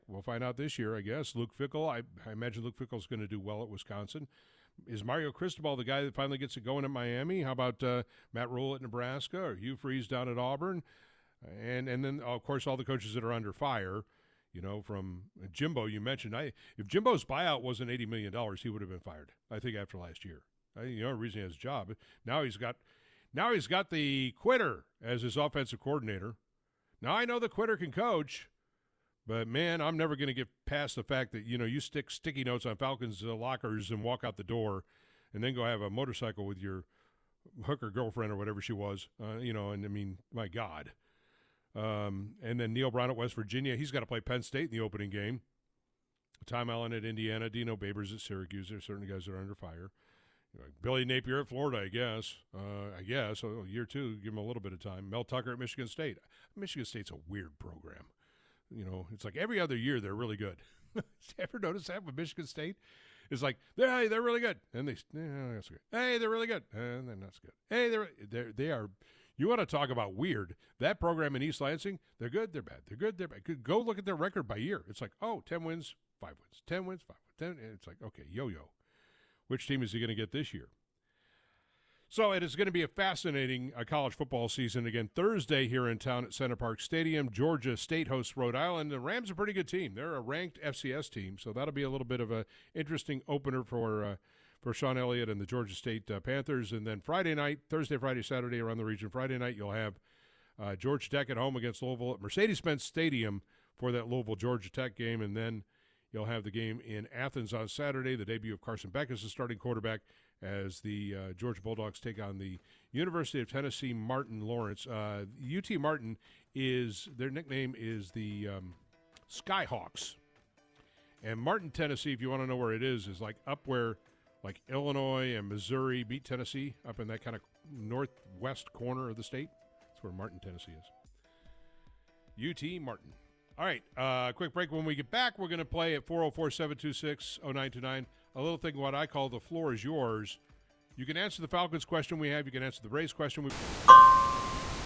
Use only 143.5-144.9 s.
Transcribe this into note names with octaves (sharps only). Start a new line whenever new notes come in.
C#5 C6 D6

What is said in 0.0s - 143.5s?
We'll find out this year, I guess. Luke Fickell, I, I imagine Luke Fickell's going to do well at Wisconsin. Is Mario Cristobal the guy that finally gets it going at Miami? How about uh, Matt Rhule at Nebraska or Hugh Freeze down at Auburn? And and then of course all the coaches that are under fire. You know, from Jimbo, you mentioned. I if Jimbo's buyout wasn't eighty million dollars, he would have been fired. I think after last year. I, you know, reason he has a job. Now he's got, now he's got the quitter as his offensive coordinator. Now I know the quitter can coach, but man, I'm never going to get past the fact that you know you stick sticky notes on Falcons uh, lockers and walk out the door, and then go have a motorcycle with your hooker girlfriend or whatever she was. Uh, you know, and I mean, my God. Um, and then Neal Brown at West Virginia. He's got to play Penn State in the opening game. Tom Allen at Indiana. Dino Babers at Syracuse. There's certain guys that are under fire. Know, Billy Napier at Florida, I guess. Uh, I guess. Oh, year two, give him a little bit of time. Mel Tucker at Michigan State. Michigan State's a weird program. You know, it's like every other year they're really good. ever notice that with Michigan State? It's like, hey, they're really good. And they, yeah, that's good. Hey, they're really good. And then that's good. Hey, they're, they're, they are you want to talk about weird? That program in East Lansing, they're good, they're bad, they're good, they're bad. Go look at their record by year. It's like, oh, 10 wins, 5 wins, 10 wins, 5 wins, 10. And it's like, okay, yo yo. Which team is he going to get this year? So it is going to be a fascinating uh, college football season again Thursday here in town at Center Parc Stadium. Georgia State hosts Rhode Island. The Rams are a pretty good team. They're a ranked FCS team, so that'll be a little bit of an interesting opener for uh, for Shawn Elliott and the Georgia State uh, Panthers. And then Friday night, Thursday, Friday, Saturday around the region. Friday night, you'll have uh, Georgia Tech at home against Louisville at Mercedes Benz Stadium for that Louisville Georgia Tech game. And then you'll have the game in Athens on Saturday, the debut of Carson Beck as the starting quarterback as the uh, Georgia Bulldogs take on the University of Tennessee Martin Lawrence. UT uh, Martin is, their nickname is the um, Skyhawks. And Martin, Tennessee, if you want to know where it is, is like up where like Illinois and Missouri beat Tennessee up in that kind of northwest corner of the state. That's where Martin, Tennessee is. UT Martin. All right, uh, quick break. When we get back, we're going to play at 404 726 0929. A little thing, what I call the floor is yours. You can answer the Falcons question we have, you can answer the Braves question we